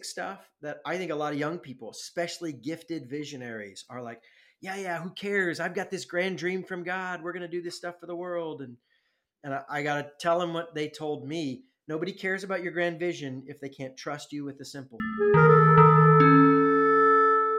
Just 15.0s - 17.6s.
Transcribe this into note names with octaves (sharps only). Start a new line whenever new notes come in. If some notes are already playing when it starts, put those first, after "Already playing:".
Already playing: A3
G#4
D#3 A#4
A4
D#3 A4
C#4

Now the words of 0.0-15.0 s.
stuff that i think a lot of young people especially gifted visionaries are like yeah yeah who cares i've got this grand dream from god we're going to do this stuff for the world and and i, I got to tell them what they told me nobody cares about your grand vision if they can't trust you with the simple